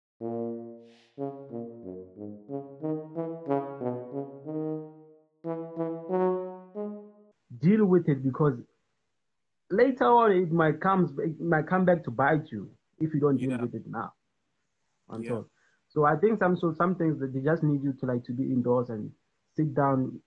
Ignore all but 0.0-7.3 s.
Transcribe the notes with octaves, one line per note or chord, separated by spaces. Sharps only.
A#2
C#3
A#2
F#2
G#2
C#3
D#3
E3
C#3
B2
C#3
D#3
E3
E3
F#3
G#3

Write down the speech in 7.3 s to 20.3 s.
deal with it because later on it might come it might come back to bite you if you don't deal yeah. with it now. And yeah. so, so I think some so some things that they just need you to like to be indoors and sit down